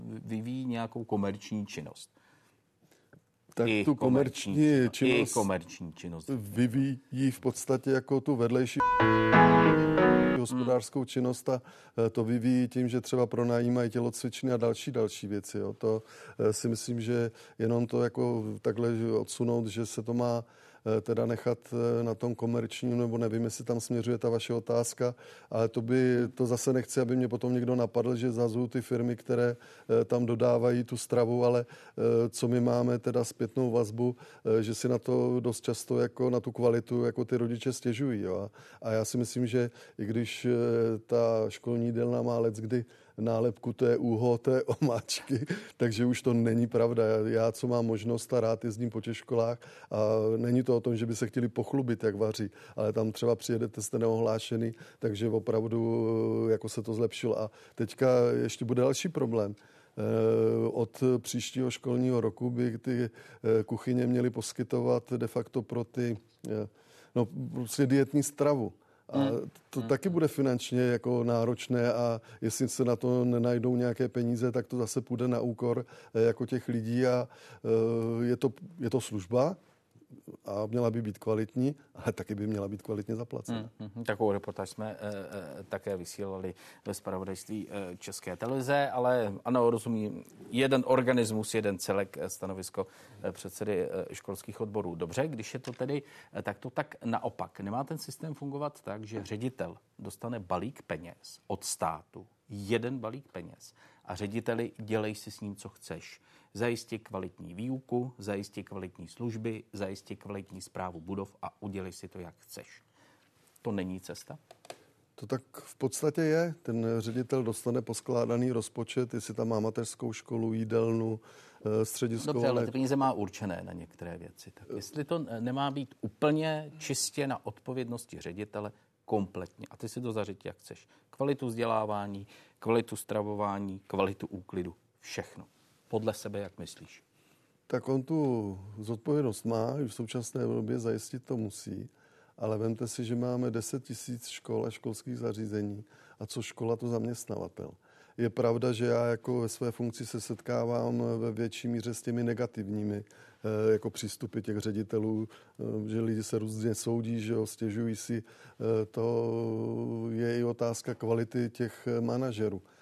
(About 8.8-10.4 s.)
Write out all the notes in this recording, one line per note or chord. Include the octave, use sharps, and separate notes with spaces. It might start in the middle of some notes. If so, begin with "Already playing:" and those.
Already playing: B4
A2
E3 G#3 B3
D#3
F#3 B3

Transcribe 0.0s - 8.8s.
vyvíjí nějakou komerční činnost? tak I tu komerční, komerční činnost, i komerční činnost vyvíjí v podstatě jako tu vedlejší